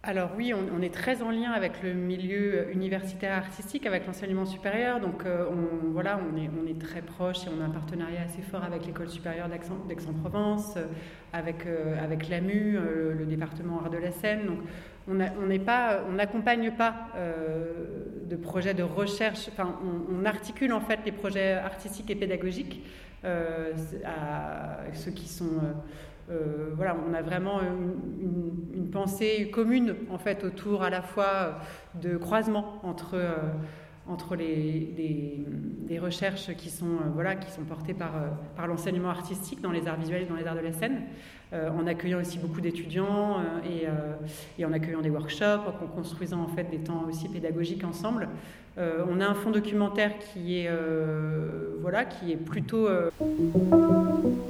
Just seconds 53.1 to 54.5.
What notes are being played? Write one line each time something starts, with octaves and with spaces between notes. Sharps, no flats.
D#4
E3
F#3
E4
F#3
D#4
B3